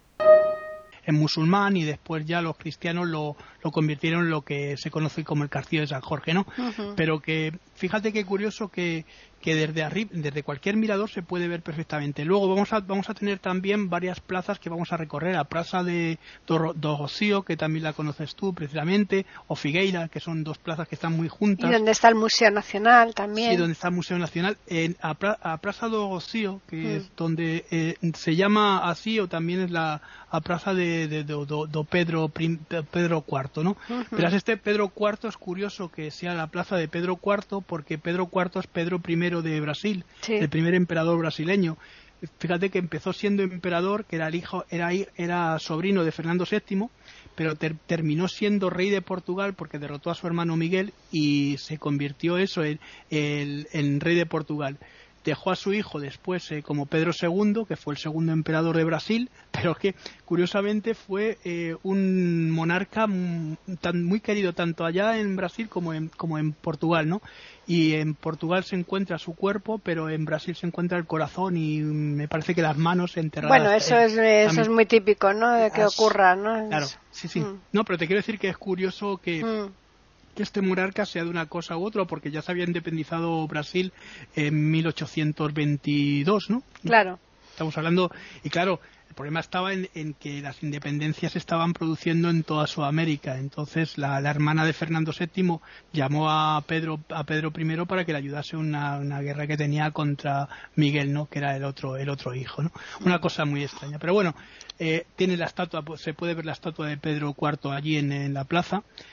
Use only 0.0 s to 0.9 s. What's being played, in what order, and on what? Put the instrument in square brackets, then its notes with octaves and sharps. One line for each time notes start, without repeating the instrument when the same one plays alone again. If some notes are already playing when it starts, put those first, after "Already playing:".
[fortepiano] D#5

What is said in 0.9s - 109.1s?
en, musulmán y después ya los cristianos lo, lo, convirtieron en lo que se conoce como el castillo de San Jorge no pero que fíjate qué curioso que que desde arriba, desde cualquier mirador se puede ver perfectamente. Luego vamos a, vamos a tener también varias plazas que vamos a recorrer, la plaza de do, que también la conoces tú precisamente, o Figueira, que son dos plazas que están muy juntas. Y donde está el Museo Nacional también. Sí, donde está el Museo Nacional. En, a, Plaza do Rocío, que es mm. donde eh, se llama así, o también es la a plaza de, do, Pedro, Pedro IV, ¿no? Pero este Pedro IV es curioso que sea la plaza de Pedro IV porque Pedro IV es Pedro I de Brasil, el primer emperador brasileño. Fíjate que empezó siendo emperador, que era el hijo, era, era sobrino de Fernando VII, pero terminó siendo rey de Portugal porque derrotó a su hermano Miguel y se convirtió eso en, en rey de Portugal dejó a su hijo después eh, como Pedro II, que fue el segundo emperador de Brasil, pero que curiosamente fue eh, un monarca tan, muy querido tanto allá en Brasil como en, como en Portugal, ¿no? Y en Portugal se encuentra su cuerpo, pero en Brasil se encuentra el corazón y me parece que las manos enterradas. Bueno, eso, es, eso es muy típico, ¿no? De que ocurra, ¿no? Claro, sí, sí. Mm. No, pero te quiero decir que es curioso que... Mm que este monarca sea de una cosa u otra, porque ya se había independizado Brasil en 1822, ¿no? Claro. Estamos hablando, y claro, el problema estaba en, que las independencias se estaban produciendo en toda Sudamérica. Entonces la, hermana de Fernando VII llamó a Pedro, a Pedro I para que le ayudase una, una guerra que tenía contra Miguel, ¿no? Que era el otro, el otro hijo, ¿no? Una cosa muy extraña. Pero bueno, eh, tiene la estatua, se puede ver la estatua de Pedro IV allí en, en la plaza